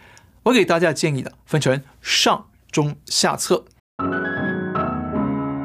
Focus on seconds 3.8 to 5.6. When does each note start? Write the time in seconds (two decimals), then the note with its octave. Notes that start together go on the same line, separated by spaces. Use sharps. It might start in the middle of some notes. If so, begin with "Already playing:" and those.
3.99 F#2 E3 G#3 E6
4.12 F#6
4.24 G#6
4.37 G#2 D#3 F#3 G#6
4.75 E2 D#3 A3 E6
5.12 C#2 C#3 G#3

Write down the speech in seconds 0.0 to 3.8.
我给大家建议呢分成上中下策。